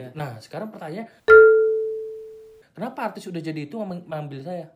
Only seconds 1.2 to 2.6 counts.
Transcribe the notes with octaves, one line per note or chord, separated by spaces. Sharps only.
A4 F6